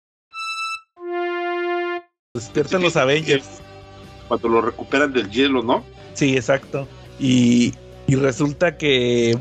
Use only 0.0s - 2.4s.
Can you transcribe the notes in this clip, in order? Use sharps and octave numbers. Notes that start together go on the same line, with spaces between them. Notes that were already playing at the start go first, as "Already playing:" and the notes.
E6
F4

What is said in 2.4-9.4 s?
despiertan los Avengers. Cuando lo recuperan del hielo, ¿no? Sí, exacto. Y, y resulta que